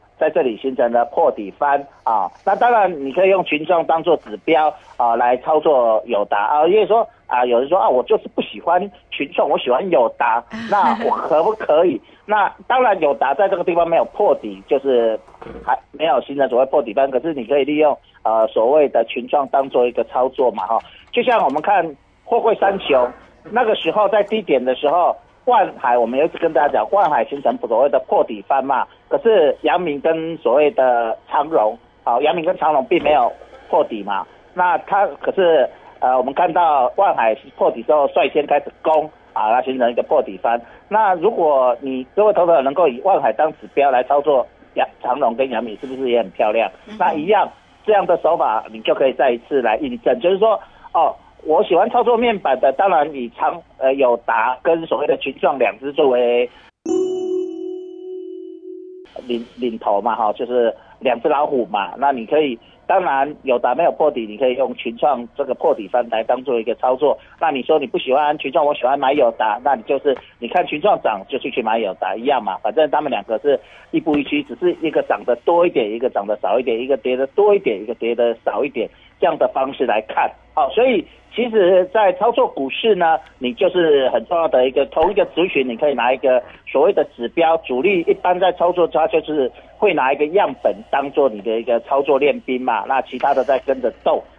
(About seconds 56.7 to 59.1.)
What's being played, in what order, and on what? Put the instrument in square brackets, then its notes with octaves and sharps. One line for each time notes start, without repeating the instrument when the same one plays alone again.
[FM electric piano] E4 F#4